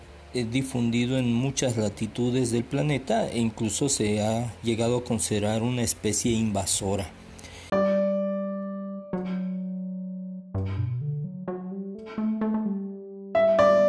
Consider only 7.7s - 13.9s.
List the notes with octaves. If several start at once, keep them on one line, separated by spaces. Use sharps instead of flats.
G3 D5
F#3
G2
B2
D3
F#3
F#3
G3
A3
A3
A3
A3
G3
E5
D5